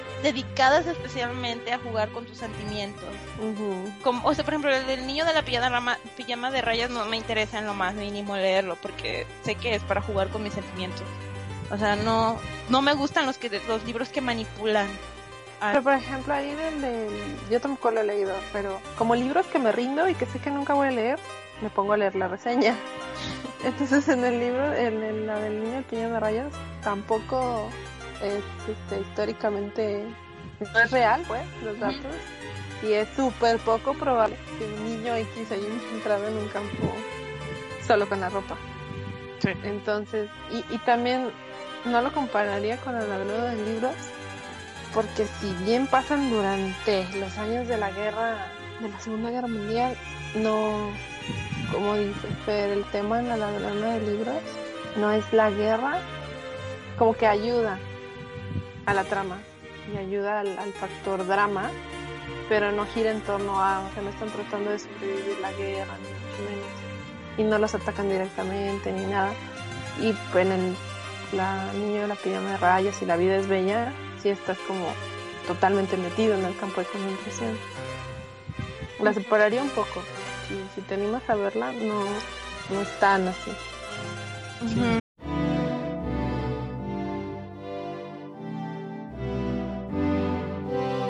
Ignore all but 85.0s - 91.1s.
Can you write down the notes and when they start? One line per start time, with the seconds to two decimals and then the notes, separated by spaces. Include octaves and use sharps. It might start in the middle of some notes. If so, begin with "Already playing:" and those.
85.22 D2 D3 F3 B3 E4
86.00 C2 B2 B3 D4 A4
86.77 G2 D3 G3 D4 F4
87.55 D3 G3 D4 F4 B4
88.32 C3 E3 A3 D4 G4
89.10 C2 B2 G3 B3 E4
89.88 F2 D3 G3 B3 D4
90.66 C3 G3 C4 G4 B4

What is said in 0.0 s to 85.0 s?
dedicadas especialmente a jugar con tus sentimientos. Como, o sea, por ejemplo, el del niño de la pijama, pijama de rayas no me interesa en lo más mínimo leerlo porque sé que es para jugar con mis sentimientos. O sea, no no me gustan los que los libros que manipulan. a- Pero por ejemplo ahí del, del- yo tampoco lo he leído, pero como libros que me rindo y que sé que nunca voy a leer, me pongo a leer la reseña. Entonces en el libro, en el, la del niño pequeño de rayas, tampoco es este, históricamente, no es real pues los datos. Y es súper poco probable que un niño X haya entrado en un campo solo con la ropa. Sí. Entonces, y, y también no lo compararía con el hablado de libros, porque si bien pasan durante los años de la guerra, de la Segunda Guerra Mundial, no, como dice Fer, el tema en la ladrona de libros no es la guerra, como que ayuda a la trama y ayuda al, al factor drama, pero no gira en torno a, o sea, no están tratando de sobrevivir la guerra, ni mucho menos, y no los atacan directamente ni nada. Y pues en el la niña de la pijama de rayas y la vida es bella, sí estás como totalmente metido en el campo de concentración. La separaría un poco. Si, si te animas a verla, no, no es tan así. Sí,